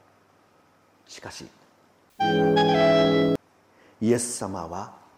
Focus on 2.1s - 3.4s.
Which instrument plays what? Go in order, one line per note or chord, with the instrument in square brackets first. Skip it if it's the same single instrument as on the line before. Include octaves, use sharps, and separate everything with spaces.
[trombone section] G#2 E3 G#3 C#4 [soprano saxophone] G5
[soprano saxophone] G#5
G5
E5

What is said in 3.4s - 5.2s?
イエス様は